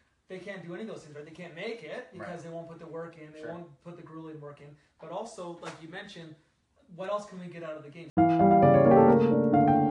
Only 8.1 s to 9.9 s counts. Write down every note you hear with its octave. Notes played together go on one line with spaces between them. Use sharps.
E3 F5
G3 F5
F5
C#3 D5
C#5
A#3 C#5
G4
A4
A3 A#4
D4
D3 F5
G5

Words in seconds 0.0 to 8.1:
They can't do any of those things, right? They can't make it because Right. they won't put the work in. They Sure. won't put the grueling work in. But also, like you mentioned, what else can we get out of the game?